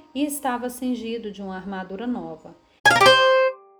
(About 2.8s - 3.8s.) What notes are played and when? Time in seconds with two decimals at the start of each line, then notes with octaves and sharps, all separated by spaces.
2.85 G#5
2.91 F5
2.96 A#4
3.01 G4
3.06 C5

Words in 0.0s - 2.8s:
e estava cingido de uma armadura nova.